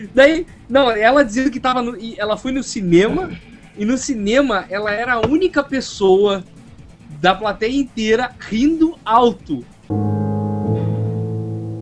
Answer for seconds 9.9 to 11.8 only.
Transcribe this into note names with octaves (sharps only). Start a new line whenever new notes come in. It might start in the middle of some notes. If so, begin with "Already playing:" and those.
Already playing: G#2 D#3 A3 C#4
A2 E3 A3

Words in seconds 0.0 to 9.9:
Daí, não, ela dizendo que tava no, e ela foi no cinema e no cinema ela era a única pessoa da plateia inteira rindo alto.